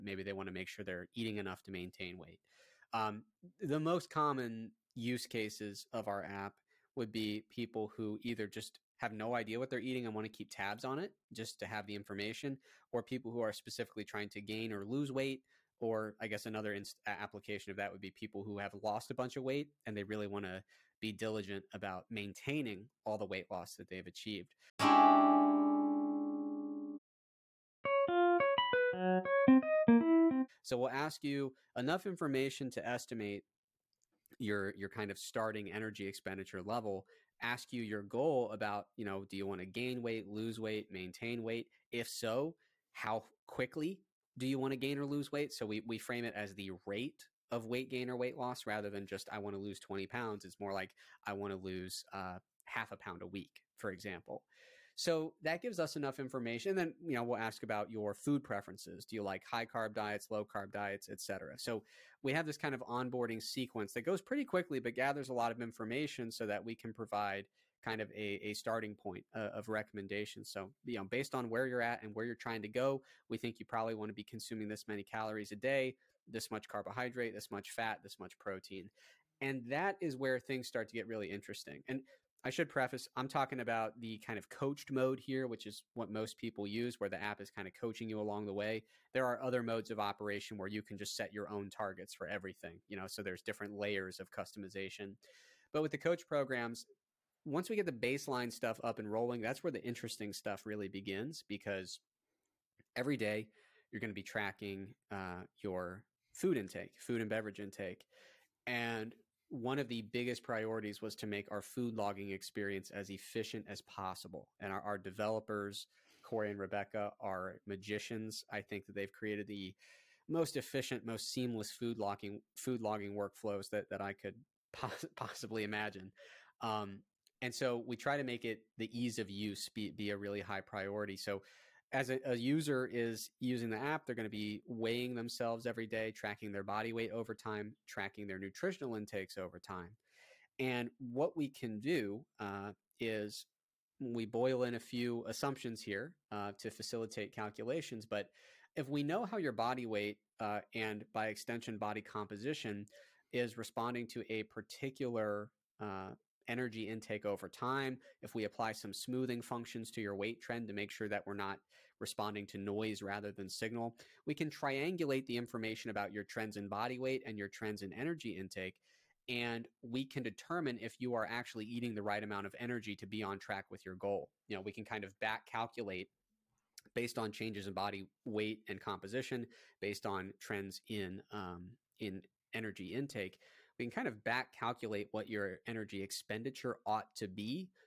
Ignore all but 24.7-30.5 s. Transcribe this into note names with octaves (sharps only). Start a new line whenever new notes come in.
G#3 C#4 D4 E4 G4
C#5
F4
C#5
B5
B4
F#3
C#5
C4
D#5
A#3
E4
C4